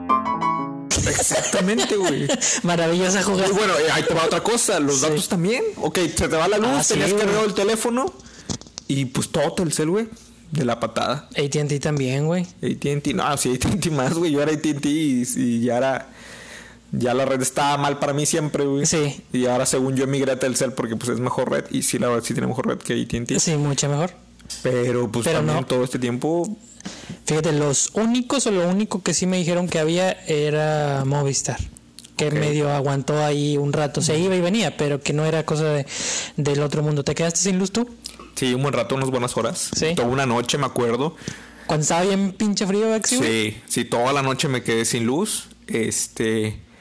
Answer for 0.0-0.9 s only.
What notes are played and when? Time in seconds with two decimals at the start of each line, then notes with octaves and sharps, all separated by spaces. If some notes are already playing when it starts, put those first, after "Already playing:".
Already playing: F2
0.09 A3 C6 D6
0.25 B5 C#6
0.34 E3
0.41 B5 C#6
0.58 C#3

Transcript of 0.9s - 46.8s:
Exactamente, güey. Maravillosa Y jugada. bueno, eh, ahí te va otra cosa, los datos también. Ok, se te va la luz, Ah, sí, tenías güey. cargado el teléfono y pues todo Telcel, güey, de la patada. AT&T también, güey. AT&T, no, sí, AT&T más, güey. Yo era AT&T y, y ya era... Ya la red estaba mal para mí siempre, güey. Sí. Y ahora según yo emigré a Telcel porque pues es mejor red. Y sí, la verdad sí tiene mejor red que AT&T. Sí, mucho mejor. Pero pues Pero también no. todo este tiempo... Fíjate, los únicos o lo único que sí me dijeron que había era Movistar. Que medio aguantó ahí un rato. Se iba y venía, pero que no era cosa de, del otro mundo. ¿Te quedaste sin luz tú? Sí, un buen rato, unas buenas horas. Sí. Toda una noche, me acuerdo. Cuando estaba bien pinche frío, Axi. Sí, sí, toda la noche me quedé sin luz. Este...